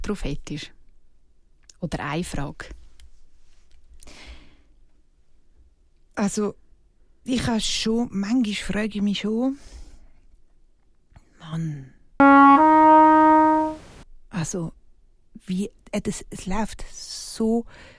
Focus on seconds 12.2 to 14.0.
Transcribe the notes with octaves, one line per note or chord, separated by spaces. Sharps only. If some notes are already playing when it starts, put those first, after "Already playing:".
Already playing: C#4
D#4